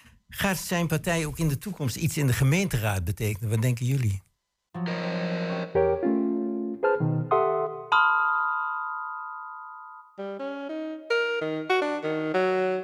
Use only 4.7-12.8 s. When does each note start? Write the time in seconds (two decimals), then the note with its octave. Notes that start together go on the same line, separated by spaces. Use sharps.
4.74 F3 F#3
4.87 A#4 C5 D#5 D7
5.03 C4
5.49 C#4 G4
5.75 E2 G4 A#4 C#5 G5
6.03 A3 C#4 F4
6.83 G#4 B4 C5 A5 F6
7.00 B2 D#3
7.31 G4 A4 E5 F#5 C6 D#6
7.92 A5 B5 C6 D#6 F6
10.18 G3
10.39 C#4
10.69 D#4
11.10 A#4
11.41 D#3
11.69 F#4
11.82 D4
12.03 D#3
12.34 F#3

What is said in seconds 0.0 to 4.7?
Gaat zijn partij ook in de toekomst iets in de gemeenteraad betekenen? Wat denken jullie?